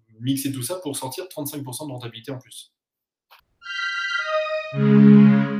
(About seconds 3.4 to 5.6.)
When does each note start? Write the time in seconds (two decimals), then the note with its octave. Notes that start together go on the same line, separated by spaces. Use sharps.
3.60 F6 G6 B6
4.17 D#5 D#6
4.72 C#3 G#3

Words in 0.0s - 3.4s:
mixer tout ça pour sortir 35% de rentabilité en plus.